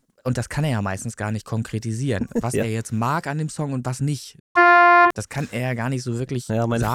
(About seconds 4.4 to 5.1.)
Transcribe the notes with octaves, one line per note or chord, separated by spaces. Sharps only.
F4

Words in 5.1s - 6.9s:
Das kann er ja gar nicht so wirklich ja, meine sagen.